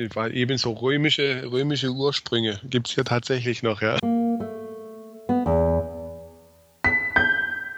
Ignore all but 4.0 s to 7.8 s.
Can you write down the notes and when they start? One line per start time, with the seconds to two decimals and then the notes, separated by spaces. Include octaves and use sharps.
4.03 A#3
4.40 A3
5.29 B3
5.46 E2
6.84 B6
7.16 G6